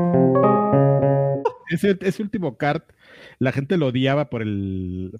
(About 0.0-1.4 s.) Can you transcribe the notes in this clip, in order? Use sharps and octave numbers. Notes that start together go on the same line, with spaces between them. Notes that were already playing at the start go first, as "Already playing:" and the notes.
Already playing: F3 C5
C3
C#5
G#3 D#5
C#3
C#3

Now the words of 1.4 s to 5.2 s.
Ese, ese último kart, la gente lo odiaba por el,